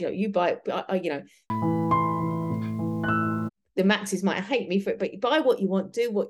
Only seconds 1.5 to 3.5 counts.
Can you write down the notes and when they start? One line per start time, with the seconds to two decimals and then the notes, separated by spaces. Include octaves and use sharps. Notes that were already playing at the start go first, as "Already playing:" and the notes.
Already playing: A2 B5
1.62 E3
1.91 A2 C6
2.20 E3
2.50 A2
2.79 E3
3.04 F#6
3.08 A2 E6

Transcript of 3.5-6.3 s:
the maxis might hate me for it, but you buy what you want, do what